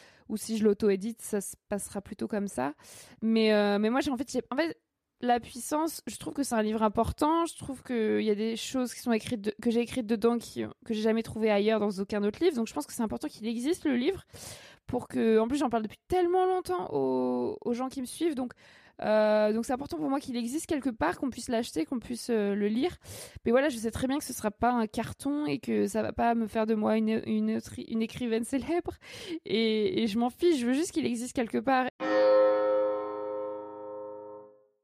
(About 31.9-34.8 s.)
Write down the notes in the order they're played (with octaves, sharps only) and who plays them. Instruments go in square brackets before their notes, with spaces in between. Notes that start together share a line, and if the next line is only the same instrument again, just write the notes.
[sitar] G#2 C3 C4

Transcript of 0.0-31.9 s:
ou si je l'auto-édite ça se passera plutôt comme ça. Mais mais moi j'ai en fait j'ai en fait la puissance, je trouve que c'est un livre important. Je trouve qu'il y a des choses qui sont écrites, que j'ai écrites dedans qui, que j'ai jamais trouvé ailleurs dans aucun autre livre. Donc je pense que c'est important qu'il existe le livre pour que, en plus j'en parle depuis tellement longtemps aux, aux gens qui me suivent. Donc euh, donc c'est important pour moi qu'il existe quelque part, qu'on puisse l'acheter, qu'on puisse euh, le lire. Mais voilà, je sais très bien que ce sera pas un carton et que ça va pas me faire de moi une, une, une écrivaine célèbre. Et, et je m'en fiche, je veux juste qu'il existe quelque part.